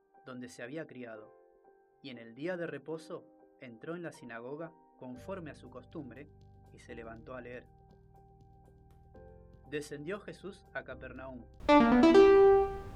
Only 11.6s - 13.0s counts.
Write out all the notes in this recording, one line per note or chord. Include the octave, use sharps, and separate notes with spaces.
D4
A#3
B3
E4
G4